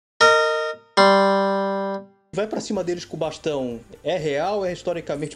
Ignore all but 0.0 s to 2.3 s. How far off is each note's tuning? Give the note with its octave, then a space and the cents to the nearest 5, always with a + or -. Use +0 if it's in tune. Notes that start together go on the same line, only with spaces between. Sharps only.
A#4 -25 D#5 +0
G3 +0 C6 +0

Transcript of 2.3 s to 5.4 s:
vai pra cima deles com o bastão é real? É historicamente